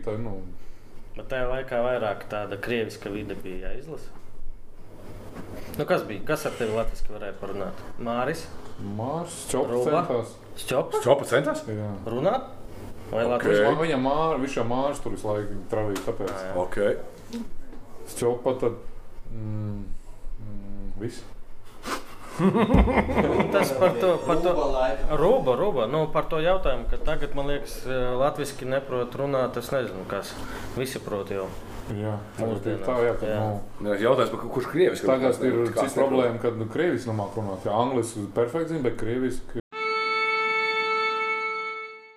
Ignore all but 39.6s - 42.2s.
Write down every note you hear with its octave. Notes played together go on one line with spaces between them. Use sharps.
A4 C#7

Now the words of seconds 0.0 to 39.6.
Tā, nu, Bet tajā laikā vairāk tāda krieviska vide bija jāizlasa. Nu, kas bija? Kas ar tevi latviešu varēja parunāt? Māris, Mārs Čops Rūba? centās. Jā. runāt? Vai? Okay. Viņam mār, viņš jau mārs tur visu laiku travīja. Tāpēc Jā, jā. Ok. Čopa tad. Mm, mm, viss. Tas par to, par to. Rūba. Rūba, rūba. Nu, par to jautājumu, ka tagad, man liekas, latviešu neprot runāt. Es nezinu, kas. Visi prot jau. Jā, ir Mūsdienās, tā, jā, kad, jā. Nu, Jā, Jautājums, par kurš krievis? tagad ir cita problēma, kad nu, krievis nemāk runāt. Jā, angliski perfekti zina, bet krieviski.